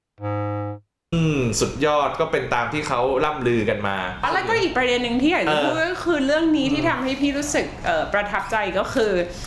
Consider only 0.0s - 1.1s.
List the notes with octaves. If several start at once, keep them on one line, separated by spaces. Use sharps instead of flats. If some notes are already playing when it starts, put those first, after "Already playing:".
G#2